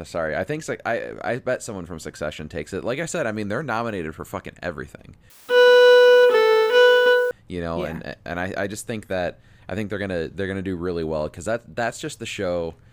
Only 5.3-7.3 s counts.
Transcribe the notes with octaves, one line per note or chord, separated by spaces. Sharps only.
B4
A4
B4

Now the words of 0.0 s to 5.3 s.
Sorry, I think I I bet someone from Succession takes it. Like I said, I mean they're nominated for fucking everything,